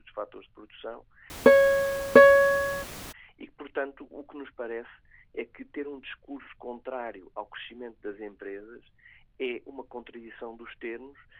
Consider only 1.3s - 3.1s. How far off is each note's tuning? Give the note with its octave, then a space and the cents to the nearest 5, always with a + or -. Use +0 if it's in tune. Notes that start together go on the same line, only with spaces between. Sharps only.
C#5 -10
C#5 +10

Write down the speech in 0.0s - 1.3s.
dos fatores de produção